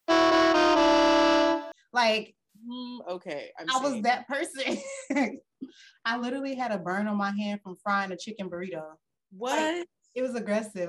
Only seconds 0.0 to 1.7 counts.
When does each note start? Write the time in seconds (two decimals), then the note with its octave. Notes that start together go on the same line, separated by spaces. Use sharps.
0.10 E4 F#4
0.32 E4 F#4
0.54 D#4 F4
0.76 D4 E4